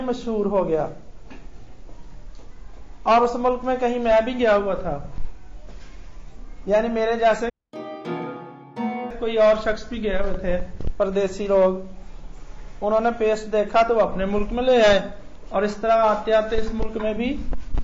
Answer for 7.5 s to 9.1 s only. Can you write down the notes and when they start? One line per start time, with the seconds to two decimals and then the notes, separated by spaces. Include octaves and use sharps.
7.73 D#4 G4
8.05 E3 F3 B3 C#4 F4
8.22 C#3
8.76 A3 B3 F4 A#5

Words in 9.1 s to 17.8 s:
कोई और शख्स भी गए हुए थे, परदेसी लोग। उन्होंने पेस्ट देखा तो वो अपने मुल्क में ले आए। और इस तरह आते आते इस मुल्क में भी